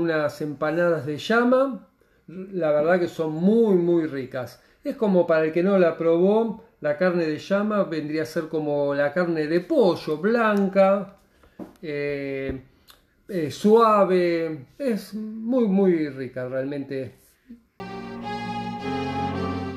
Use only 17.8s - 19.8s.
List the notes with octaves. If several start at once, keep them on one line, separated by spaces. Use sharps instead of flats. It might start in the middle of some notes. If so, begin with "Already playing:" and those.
Already playing: A#1 A#2 F#3 G4
G#4
F#2 C#3 F#3 A3 C4 G#4
G4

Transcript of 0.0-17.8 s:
unas empanadas de llama. La verdad que son muy, muy ricas. Es como para el que no la probó, La carne de llama vendría a ser como la carne de pollo, blanca, eh, eh, suave. Es muy, muy rica realmente.